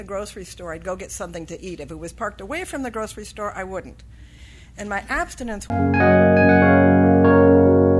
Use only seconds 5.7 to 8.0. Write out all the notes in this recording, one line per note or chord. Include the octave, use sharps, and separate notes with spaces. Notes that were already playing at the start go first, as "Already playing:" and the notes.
Already playing: F#2 A#3 F5 G#5
C#3
G#5
F#3 D#5 F#5
A#3
F#2 G#5
F#5
C#3 C#5 F5
F#3
A#3
F#2 A#4 C#5
C#3
F#3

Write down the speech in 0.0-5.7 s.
grocery store, I'd go get something to eat. If it was parked away from the grocery store, I wouldn't. And my abstinence